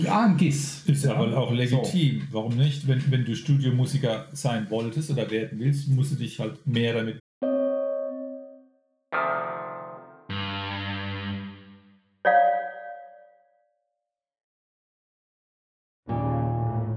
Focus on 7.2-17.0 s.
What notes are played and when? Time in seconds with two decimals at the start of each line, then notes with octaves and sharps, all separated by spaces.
7.42 C4 C#5 D#5
9.12 D2 C3 D#3 F3
10.30 G2
12.25 C#5 D5 F5
16.09 D#2 A#2 C#3
16.58 A2